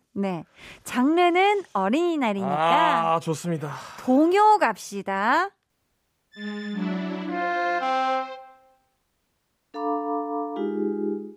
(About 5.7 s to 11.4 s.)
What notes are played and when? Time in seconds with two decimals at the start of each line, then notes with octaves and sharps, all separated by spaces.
6.31 G#3 A6
6.72 F#3 D4 E4
7.30 F4 C5
7.81 C4
9.74 D4 A4 F5 A#5 B5 D6
10.56 G#3 D#4 F4 G4 G#4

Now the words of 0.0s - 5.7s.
네. 장르는 어린이날이니까 아, 좋습니다. 동요 갑시다.